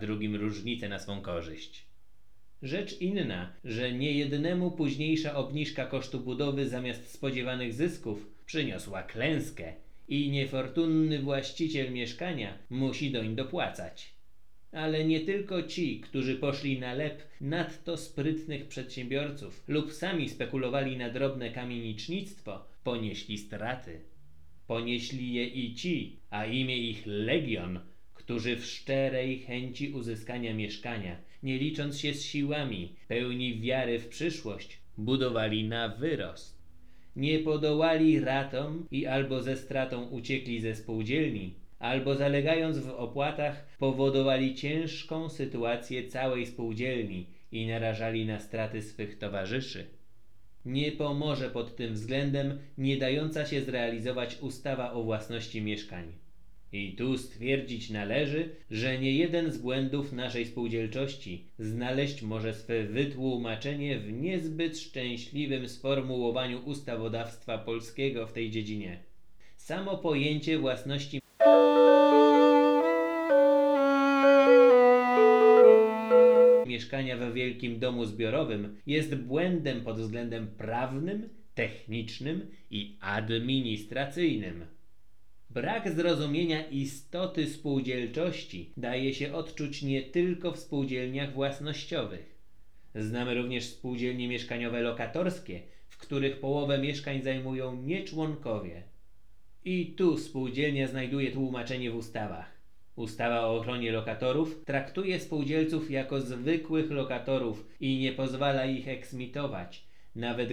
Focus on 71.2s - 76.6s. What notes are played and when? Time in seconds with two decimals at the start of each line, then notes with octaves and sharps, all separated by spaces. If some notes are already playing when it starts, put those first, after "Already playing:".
71.40 D4 C#5 E5
71.52 B4 D5
71.76 B4
71.87 C#5
72.12 A4
72.34 B4
72.82 E4
73.29 D4 C#5
73.76 C#4
74.23 C#5
74.47 B4
74.70 B3
75.17 A4
75.41 A4
75.57 B4
75.64 A3 A4
76.11 B4
76.35 B4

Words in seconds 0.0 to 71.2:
drugim różnicę na swą korzyść. Rzecz inna, że niejednemu późniejsza obniżka kosztu budowy zamiast spodziewanych zysków przyniosła klęskę i niefortunny właściciel mieszkania musi doń dopłacać ale nie tylko ci, którzy poszli na lep nadto sprytnych przedsiębiorców lub sami spekulowali na drobne kamienicznictwo, ponieśli straty. Ponieśli je i ci, a imię ich legion, którzy w szczerej chęci uzyskania mieszkania, nie licząc się z siłami, pełni wiary w przyszłość, budowali na wyrost. Nie podołali ratom i albo ze stratą uciekli ze spółdzielni, albo zalegając w opłatach powodowali ciężką sytuację całej spółdzielni i narażali na straty swych towarzyszy. Nie pomoże pod tym względem nie dająca się zrealizować ustawa o własności mieszkań. I tu stwierdzić należy, że nie jeden z błędów naszej spółdzielczości znaleźć może swe wytłumaczenie w niezbyt szczęśliwym sformułowaniu ustawodawstwa polskiego w tej dziedzinie. Samo pojęcie własności